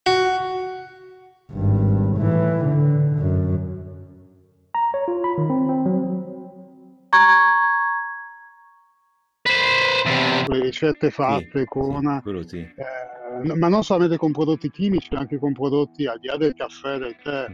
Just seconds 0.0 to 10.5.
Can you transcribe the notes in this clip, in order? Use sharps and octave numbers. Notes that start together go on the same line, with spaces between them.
F#4
G#1 G2
A2 E3
D3
F#2
A#5
C#5
F4
B5
D#3
C4
C4
F#3
A#5 C#6 G#6
B4 C5
E2 C3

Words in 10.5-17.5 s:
le ricette fatte sì, con... Sì, eh, ma non solamente con prodotti chimici, anche con prodotti al di là del caffè, del tè.